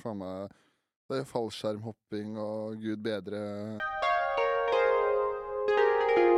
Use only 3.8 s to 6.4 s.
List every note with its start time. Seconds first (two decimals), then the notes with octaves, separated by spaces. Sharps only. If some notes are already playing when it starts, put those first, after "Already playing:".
Already playing: D#5 G5
4.02 C#5 F5
4.37 A#4 C#5
4.68 A#4
4.72 G#4 C5
5.68 G#4
5.77 G4 A#4
6.01 G#4
6.09 A#4
6.16 F4 G#4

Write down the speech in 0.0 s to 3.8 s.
du faen meg Det er fallskjermhopping og gud bedre